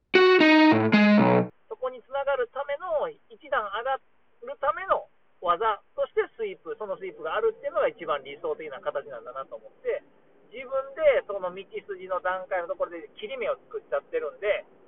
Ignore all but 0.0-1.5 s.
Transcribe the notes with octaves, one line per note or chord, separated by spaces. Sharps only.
F#4
D#4
A2
G#3
B1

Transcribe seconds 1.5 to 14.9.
そこにつながるための、一段上がるための技としてスイープ、そのスイープがあるっていうのが一番理想的な形なんだなと思って、自分でその道筋の段階のところで切り目を作っちゃってるんで、